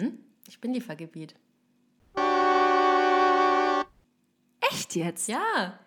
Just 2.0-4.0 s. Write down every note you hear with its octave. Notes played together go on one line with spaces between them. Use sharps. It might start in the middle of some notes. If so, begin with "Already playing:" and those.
D4 F#4 G4 C#5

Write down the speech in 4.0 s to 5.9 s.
Echt jetzt? Ja.